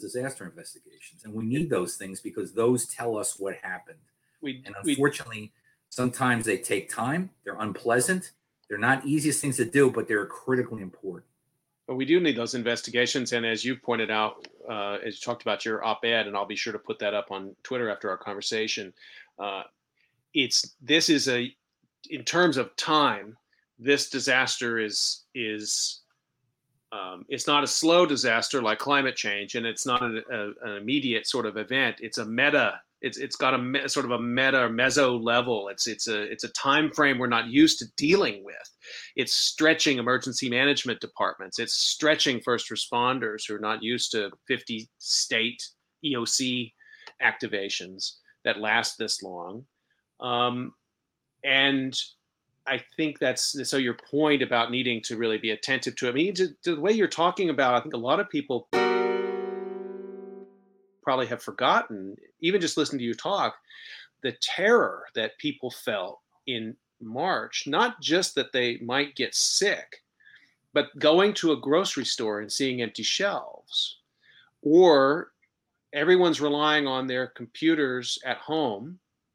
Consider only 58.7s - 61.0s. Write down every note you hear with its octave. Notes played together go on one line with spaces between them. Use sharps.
G3 B3 F#4 A#4